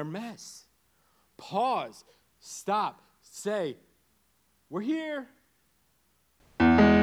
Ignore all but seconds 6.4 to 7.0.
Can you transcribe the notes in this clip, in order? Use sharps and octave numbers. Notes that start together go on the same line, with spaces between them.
E2
G#3